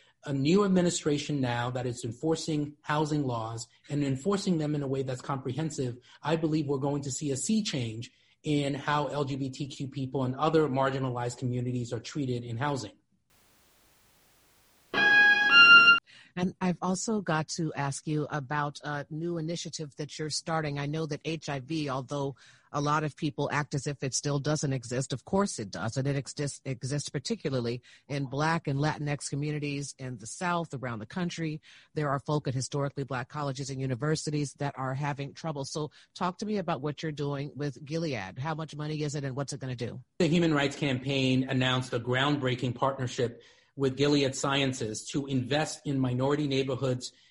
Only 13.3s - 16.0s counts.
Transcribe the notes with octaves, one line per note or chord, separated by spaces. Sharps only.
G#5
F6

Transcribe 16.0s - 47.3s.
And I've also got to ask you about a new initiative that you're starting. I know that HIV, although a lot of people act as if it still doesn't exist, of course it does. And it exists, exists particularly in Black and Latinx communities in the South, around the country. There are folk at historically Black colleges and universities that are having trouble. So talk to me about what you're doing with Gilead. How much money is it and what's it going to do? The Human Rights Campaign announced a groundbreaking partnership with Gilead Sciences to invest in minority neighborhoods